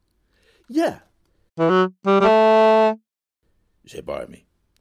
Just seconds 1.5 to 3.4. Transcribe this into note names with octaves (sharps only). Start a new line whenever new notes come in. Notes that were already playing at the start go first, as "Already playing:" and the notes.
E3
F#3
G3
G3
A3